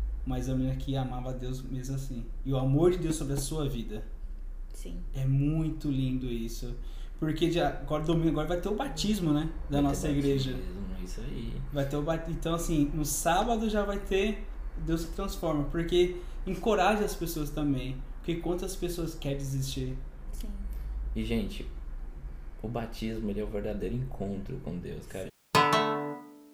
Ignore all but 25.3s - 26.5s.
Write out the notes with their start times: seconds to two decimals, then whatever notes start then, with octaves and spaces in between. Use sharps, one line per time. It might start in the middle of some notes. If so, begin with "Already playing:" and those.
25.55 D3 B3
25.73 A3